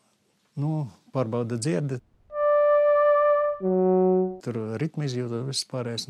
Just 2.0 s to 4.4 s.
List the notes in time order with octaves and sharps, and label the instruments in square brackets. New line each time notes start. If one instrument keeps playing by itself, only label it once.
[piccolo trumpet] D5
[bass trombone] F#3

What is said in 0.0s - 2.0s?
nu, pārbauda dzirdi,